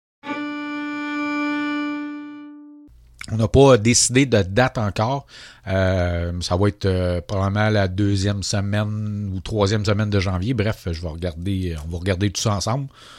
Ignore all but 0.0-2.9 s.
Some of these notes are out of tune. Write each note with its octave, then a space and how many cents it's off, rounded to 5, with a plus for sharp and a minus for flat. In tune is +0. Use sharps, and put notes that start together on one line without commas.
D4 +5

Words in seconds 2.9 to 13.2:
On n'a pas décidé de date encore. ça va être probablement la deuxième semaine ou troisième semaine de janvier. Bref, je vais regarder, on va regarder tout ça ensemble.